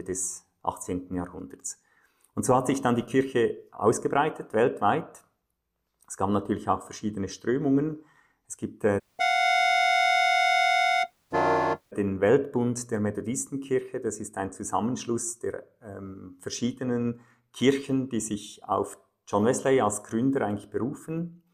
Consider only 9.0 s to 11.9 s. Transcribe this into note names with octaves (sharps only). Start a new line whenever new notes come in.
F5 F#5
F#2 D#3 F#3 D4 F4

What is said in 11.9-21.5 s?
den Weltbund der Methodistenkirche, das ist ein Zusammenschluss der ähm, verschiedenen Kirchen, die sich auf John Wesley als Gründer eigentlich berufen,